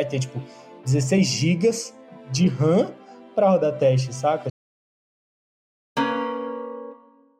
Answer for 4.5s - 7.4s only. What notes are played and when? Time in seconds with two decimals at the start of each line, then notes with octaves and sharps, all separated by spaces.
5.97 A#3 C#4 B4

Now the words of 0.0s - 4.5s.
ter, tipo, 16 gigas de RAM para rodar teste, saca?